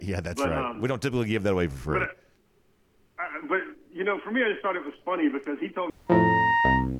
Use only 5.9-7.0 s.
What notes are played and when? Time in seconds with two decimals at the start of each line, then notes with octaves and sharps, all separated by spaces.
6.09 F2 A2 A#5
6.64 C2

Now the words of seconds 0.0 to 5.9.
Yeah, that's but, right. Um, we don't typically give that away for free. But, uh, but you know, for me, I just thought it was funny because he told